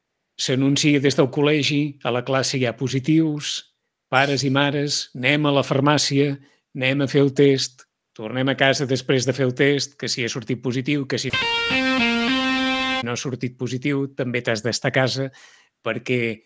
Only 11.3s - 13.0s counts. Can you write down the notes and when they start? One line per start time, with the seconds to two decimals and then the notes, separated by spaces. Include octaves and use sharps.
11.34 C5
11.43 A#4
11.71 C4
11.99 A#3
12.28 C4